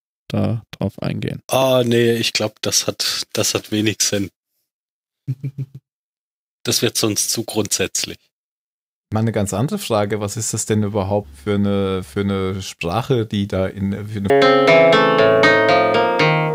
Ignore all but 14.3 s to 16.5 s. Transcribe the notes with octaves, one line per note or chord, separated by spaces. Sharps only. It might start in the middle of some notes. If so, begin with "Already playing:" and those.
Already playing: C#3
C4
E3
A3
A2
D#4
F3
A#3
D#3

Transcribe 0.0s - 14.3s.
da drauf eingehen. Oh, nee, ich glaube, das hat, das hat wenig Sinn. Das wird sonst zu grundsätzlich. Mal eine ganz andere Frage. Was ist das denn überhaupt für eine, für eine Sprache, die da in, für eine,